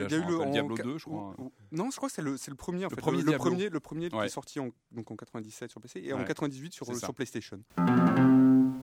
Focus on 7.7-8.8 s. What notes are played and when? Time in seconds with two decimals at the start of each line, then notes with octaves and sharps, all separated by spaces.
7.78 F2
7.87 B2
7.97 F2
8.07 A2
8.16 C3